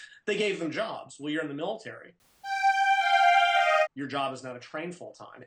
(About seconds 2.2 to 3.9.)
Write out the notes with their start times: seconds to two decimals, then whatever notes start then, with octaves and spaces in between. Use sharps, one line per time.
2.42 G5
2.98 F5
3.53 D#5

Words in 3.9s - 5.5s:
Your job is now to train full time.